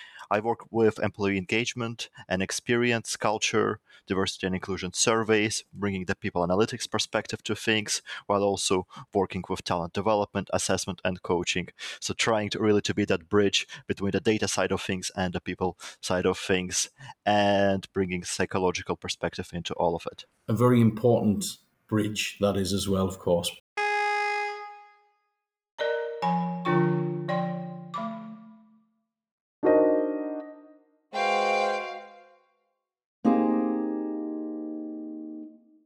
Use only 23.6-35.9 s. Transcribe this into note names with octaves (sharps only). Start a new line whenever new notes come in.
G#4
A#4 D5 D#5 A#5
F3 G#5 B5
D3 F3 D4 F4 G5 C#6
F3 D5 G5 C6
A3 B5 D6
D4 D#4 F#4 A#4 C5 D#5
G#3 F#4 B4 C5 F5 G5
A#3 C4 D#4 G4 G#4 C5